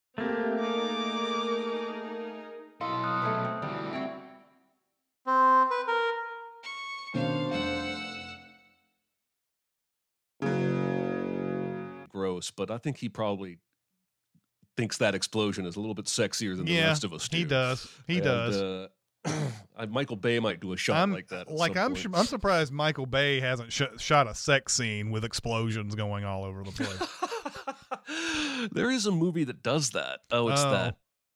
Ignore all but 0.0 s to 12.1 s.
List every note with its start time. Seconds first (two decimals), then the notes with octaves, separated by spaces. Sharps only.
0.18 A3 A#3 C4 G4
0.60 D#4 G#4 A#4 D6
2.81 B1 E4 A4 D#5 F5 C6
3.04 D#6 F6 F#6
3.22 A3 G#4 B4
3.44 C4
3.62 D2 E3 G3
3.93 G3 C4 E4 F#4 G5
5.26 C4
5.71 B4
5.88 A#4
6.63 C#6
7.14 B2 D#3 C#4 D4 C5 F5
7.51 F1 F5 F#5 E6
10.42 F#1 C#3 F#3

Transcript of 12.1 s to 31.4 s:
gross, but I think he probably thinks that explosion is a little bit sexier than the Yeah, rest of us do. he does. He And, does. Uh, Michael Bay might do a shot I'm like that. like I'm su- I'm surprised Michael Bay hasn't sh- shot a sex scene with explosions going all over the place. there is a movie that does that. Oh, it's Oh. that.